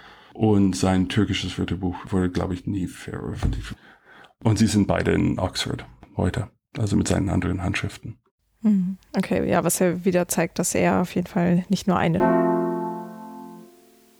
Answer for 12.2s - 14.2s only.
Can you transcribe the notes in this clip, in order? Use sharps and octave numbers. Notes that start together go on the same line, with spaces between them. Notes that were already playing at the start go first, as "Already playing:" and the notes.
Already playing: F3 A3 C4 F#4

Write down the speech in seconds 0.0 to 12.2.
und sein türkisches Wörterbuch wurde, glaube ich, nie veröffentlicht. Und sie sind beide in Oxford heute, also mit seinen anderen Handschriften. Hm, okay, ja, was ja wieder zeigt, dass er auf jeden Fall nicht nur eine